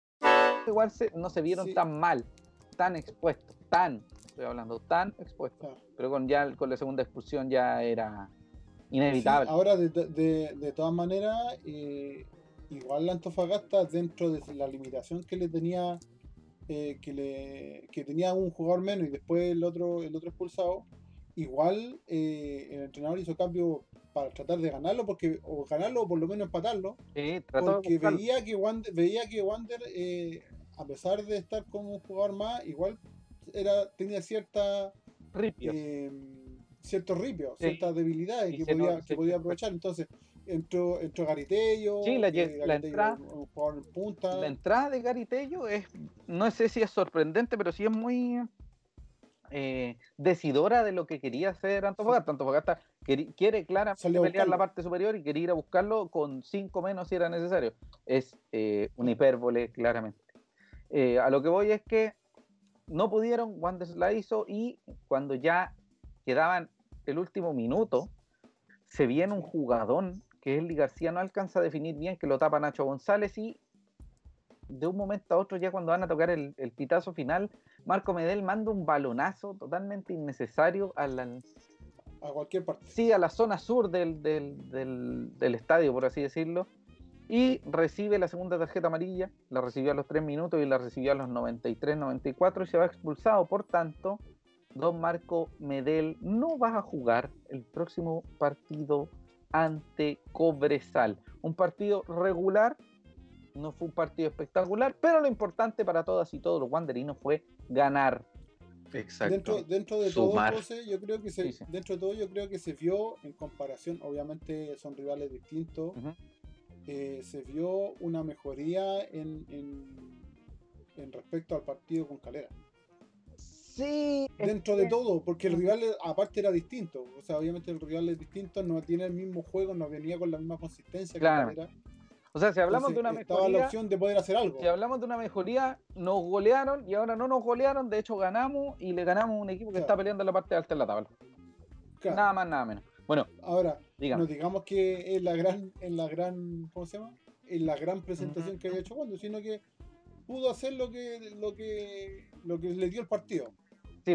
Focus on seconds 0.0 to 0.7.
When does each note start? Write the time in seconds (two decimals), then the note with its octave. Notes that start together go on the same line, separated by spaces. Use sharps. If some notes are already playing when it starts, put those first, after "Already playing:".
0.22 B3 D4 F#4 A4 C#5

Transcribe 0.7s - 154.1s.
igual no se vieron tan mal, tan expuestos, tan estoy hablando, tan expuesto. Pero con ya con la segunda expulsión ya era inevitable. ahora, de, de, todas maneras, eh, igual la Antofagasta, dentro de la limitación que le tenía, eh, que le que tenía un jugador menos y después el otro, el otro expulsado, igual eh, el entrenador hizo cambio para tratar de ganarlo, porque o ganarlo o por lo menos empatarlo. porque veía que Wander, veía que Wander a pesar de estar con un jugador más, igual era tenía cierta eh, ciertos ripios, ciertas debilidades que, podía, que podía aprovechar. Entonces, entró, entró Garitello, sí, la, eh, entrada, punta. La entrada de Garitello es, no sé si es sorprendente, pero sí es muy eh, decidora de lo que quería hacer Antofagasta. Antofagasta quiere, claramente pelear la parte superior y quería ir a buscarlo con cinco menos si era necesario. Es eh, una hipérbole, claramente. Eh, a lo que voy es que no pudieron, Wander la hizo y cuando ya quedaban el último minuto, se viene un jugadón que es el García, no alcanza a definir bien, que lo tapa Nacho González y de un momento a otro, ya cuando van a tocar el, pitazo final, Marco Medel manda un balonazo totalmente innecesario a la, a cualquier parte. Sí, a la zona sur del, del, estadio, por así decirlo. Y recibe la segunda tarjeta amarilla, la recibió a los 3 minutos y la recibió a los 93, 94 y se va expulsado. Por tanto, don Marco Medel no va a jugar el próximo partido ante Cobresal. Un partido regular, no fue un partido espectacular, pero lo importante para todas y todos los wanderinos fue ganar. Exacto. Dentro, de todo, yo creo que se, dentro de todo, yo creo que se vio en comparación, obviamente son rivales distintos, eh, se vio una mejoría en, en, respecto al partido con Calera. Sí. Dentro de todo, porque el rival aparte era distinto. O sea, obviamente el rival es distinto, no tiene el mismo juego, no venía con la misma consistencia que Calera. O sea, si hablamos de una mejoría. Estaba la opción de poder hacer algo. Si hablamos de una mejoría, nos golearon y ahora no nos golearon. De hecho, ganamos y le ganamos a un equipo que está peleando en la parte alta de la tabla. Nada más, nada menos. Bueno, ahora, no digamos que es la gran, en la gran, ¿cómo se llama? En la gran presentación que había hecho cuando, sino que pudo hacer lo que, lo que, lo que le dio el partido. Sí,